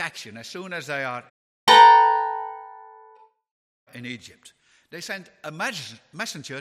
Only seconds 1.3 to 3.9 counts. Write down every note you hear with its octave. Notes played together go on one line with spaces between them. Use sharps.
A4 B4 G5 A#5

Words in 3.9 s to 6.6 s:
in Egypt. They send a messenger